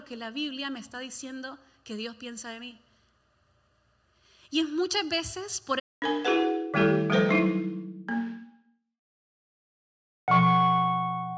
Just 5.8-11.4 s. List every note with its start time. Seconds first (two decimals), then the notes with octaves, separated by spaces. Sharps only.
6.02 D4 A#4 G#5
6.25 E4 F#4 G#4 B4 F#5
6.74 D#3 G3 A3 E4 G4 A4
7.10 F3 G3 A3 A4 B4 C5
7.29 F#3 D#4 E4
8.09 A#3
10.28 B2 F3 F#5 C#6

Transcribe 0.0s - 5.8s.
que la Biblia me está diciendo que Dios piensa de mí. Y es muchas veces por